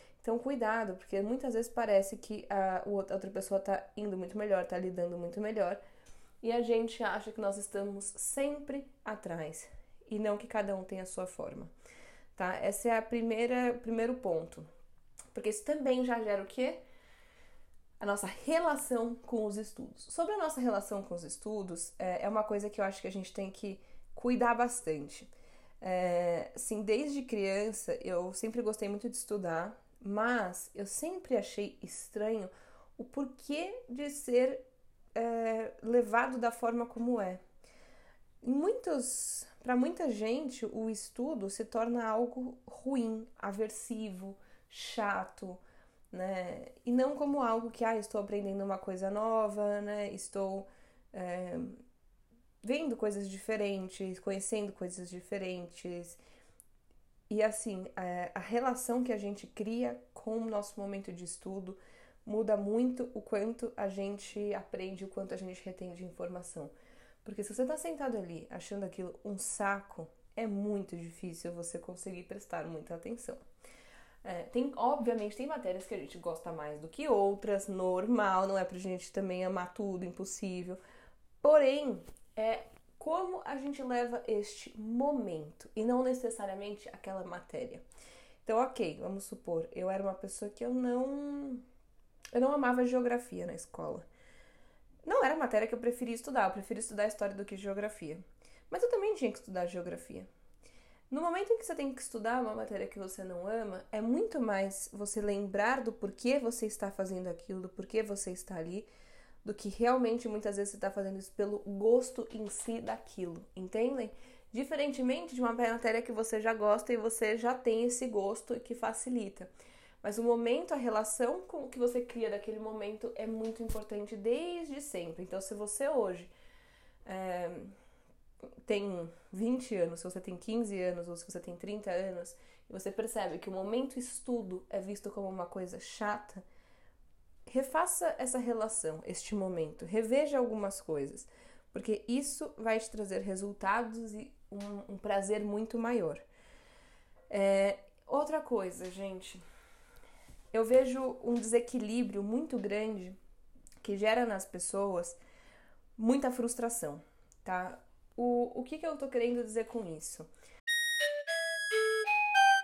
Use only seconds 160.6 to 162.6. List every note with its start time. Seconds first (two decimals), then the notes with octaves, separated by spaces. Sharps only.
160.67 A#6
161.00 D5
161.27 E5 G#6
161.71 A4
162.05 G#5
162.35 G5 G6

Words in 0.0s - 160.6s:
Então, cuidado, porque muitas vezes parece que a, outra pessoa está indo muito melhor, está lidando muito melhor, e a gente acha que nós estamos sempre atrás e não que cada um tem a sua forma, tá? Esse é a primeira primeiro ponto, porque isso também já gera o quê? A nossa relação com os estudos. Sobre a nossa relação com os estudos, é, é uma coisa que eu acho que a gente tem que cuidar bastante. É, assim, desde criança eu sempre gostei muito de estudar, mas eu sempre achei estranho o porquê de ser é, levado da forma como é. Muitos, para muita gente, o estudo se torna algo ruim, aversivo, chato, né? E não como algo que, ah, estou aprendendo uma coisa nova, né? Estou é, vendo coisas diferentes, conhecendo coisas diferentes. E assim, a, a relação que a gente cria com o nosso momento de estudo muda muito o quanto a gente aprende, o quanto a gente retém de informação. Porque se você está sentado ali achando aquilo um saco, é muito difícil você conseguir prestar muita atenção. É, tem, obviamente, tem matérias que a gente gosta mais do que outras, normal, não é pra gente também amar tudo, impossível. Porém, é como a gente leva este momento e não necessariamente aquela matéria. Então, ok, vamos supor, eu era uma pessoa que eu não. Eu não amava geografia na escola. Não era a matéria que eu preferia estudar, eu preferia estudar história do que geografia. Mas eu também tinha que estudar geografia. No momento em que você tem que estudar uma matéria que você não ama, é muito mais você lembrar do porquê você está fazendo aquilo, do porquê você está ali, do que realmente muitas vezes você está fazendo isso pelo gosto em si daquilo, entendem? Diferentemente de uma matéria que você já gosta e você já tem esse gosto e que facilita. Mas o momento, a relação com o que você cria daquele momento é muito importante desde sempre. Então, se você hoje é, tem 20 anos, se você tem 15 anos ou se você tem 30 anos, e você percebe que o momento estudo é visto como uma coisa chata, refaça essa relação, este momento, reveja algumas coisas, porque isso vai te trazer resultados e um, um prazer muito maior. É, outra coisa, gente, eu vejo um desequilíbrio muito grande que gera nas pessoas muita frustração, tá? O, o que, que eu tô querendo dizer com isso?